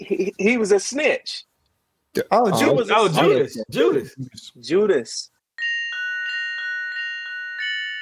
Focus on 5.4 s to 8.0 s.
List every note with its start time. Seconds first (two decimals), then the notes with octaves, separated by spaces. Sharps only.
5.58 A#6 F7
5.92 F#6
6.26 A#6 F7
6.58 F#6
6.92 A#6 F7
7.26 F#6
7.59 A6 C#7 F#7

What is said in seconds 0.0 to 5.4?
he, he was a snitch. Oh, Oh, Judas. Oh, Oh, Judas. Judas. Judas.